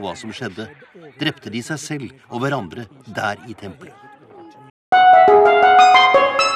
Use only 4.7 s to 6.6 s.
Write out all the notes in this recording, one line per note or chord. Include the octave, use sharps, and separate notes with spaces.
F#5
E5
G#4
F5
F#5
D#6
C6
C#5
E6